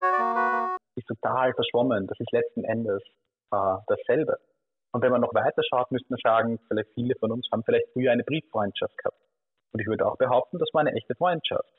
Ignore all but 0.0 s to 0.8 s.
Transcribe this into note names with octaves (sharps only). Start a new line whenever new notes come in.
F#4 C#5
D5
A#3
F#4 B4
A#3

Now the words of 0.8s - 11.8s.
ist total verschwommen. Das ist letzten Endes äh, dasselbe. Und wenn man noch weiter schaut, müsste man sagen, vielleicht viele von uns haben vielleicht früher eine Brieffreundschaft gehabt. Und ich würde auch behaupten, das war eine echte Freundschaft.